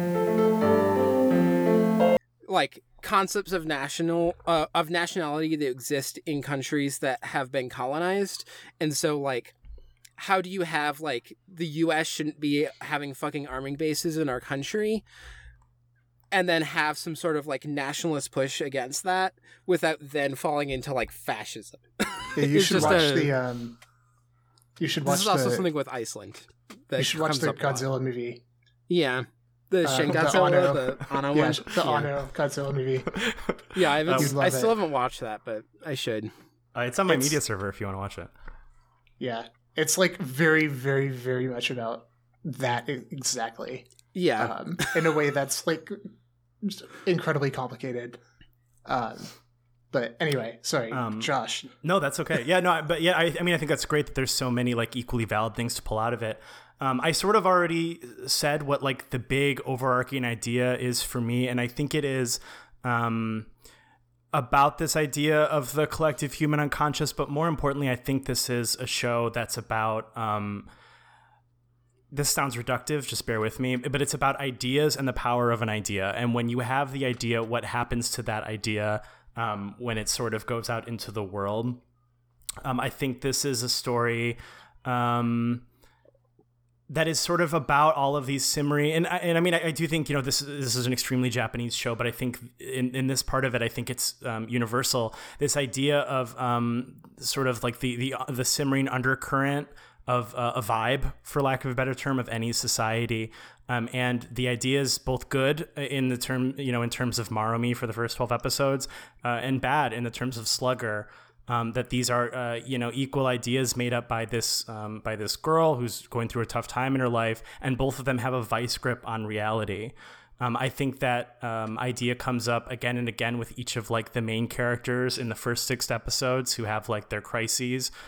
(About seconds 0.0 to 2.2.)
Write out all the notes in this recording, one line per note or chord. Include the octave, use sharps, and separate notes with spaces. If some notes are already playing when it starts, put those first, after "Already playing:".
Already playing: F3
A4
A3
A4
G2 A4 D5
C4
F3
A3
C5 F5